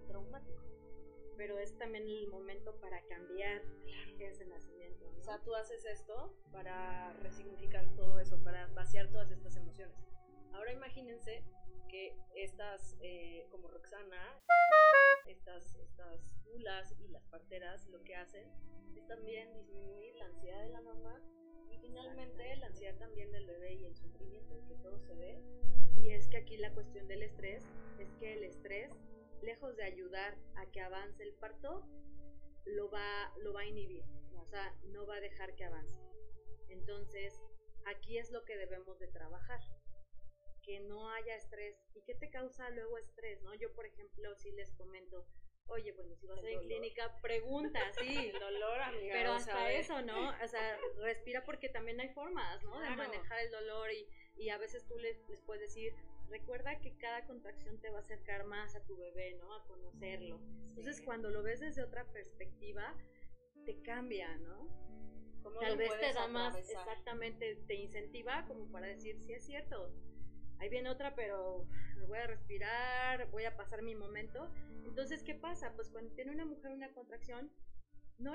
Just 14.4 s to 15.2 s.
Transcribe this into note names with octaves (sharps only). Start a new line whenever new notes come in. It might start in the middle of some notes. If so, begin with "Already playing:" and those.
F5
D#5
C#5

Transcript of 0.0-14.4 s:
traumático. Pero es también el momento para cambiar ese nacimiento. O sea, tú haces esto para resignificar todo eso, para vaciar todas estas emociones. Ahora imagínense estas, eh, como Roxana,